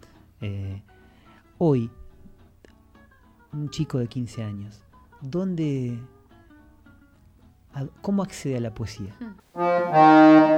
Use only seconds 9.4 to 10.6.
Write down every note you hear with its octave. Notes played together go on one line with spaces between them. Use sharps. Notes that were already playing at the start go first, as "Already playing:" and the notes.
F3
D#3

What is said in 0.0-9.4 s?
Eh, hoy, un chico de 15 años, ¿dónde, ¿cómo accede a la poesía?